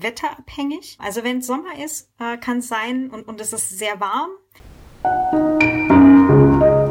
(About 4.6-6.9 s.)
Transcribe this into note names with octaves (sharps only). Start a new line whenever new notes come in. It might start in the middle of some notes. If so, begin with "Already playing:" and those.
F#5
D#4
D7
F#2
C#2
D#5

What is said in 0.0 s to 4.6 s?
wetterabhängig. Also wenn es Sommer ist, äh, kann es sein und, und es ist sehr warm,